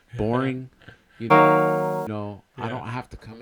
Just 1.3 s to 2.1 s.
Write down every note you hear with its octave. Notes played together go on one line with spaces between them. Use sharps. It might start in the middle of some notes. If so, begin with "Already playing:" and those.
Already playing: D#3 F#3 A#3